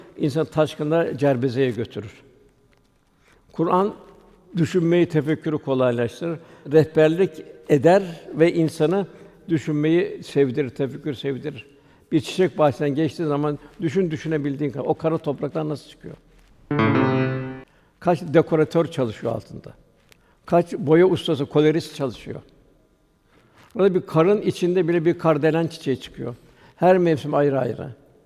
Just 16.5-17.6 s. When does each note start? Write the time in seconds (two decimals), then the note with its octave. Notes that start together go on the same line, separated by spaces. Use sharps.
16.71 D3
16.79 A2
16.87 C#3
16.95 C3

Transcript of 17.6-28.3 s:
Kaç dekoratör çalışıyor altında? Kaç boya ustası, kolorist çalışıyor? Burada bir karın içinde bile bir kardelen çiçeği çıkıyor. Her mevsim ayrı ayrı.